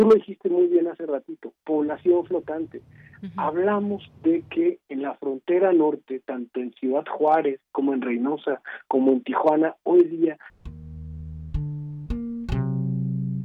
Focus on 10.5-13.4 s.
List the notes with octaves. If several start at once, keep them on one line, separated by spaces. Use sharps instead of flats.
D#2
D3
A#3
C3 F#3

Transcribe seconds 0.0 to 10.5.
lo dijiste muy bien hace ratito, población flotante. Hablamos de que en la frontera norte, tanto en Ciudad Juárez como en Reynosa, como en Tijuana, hoy día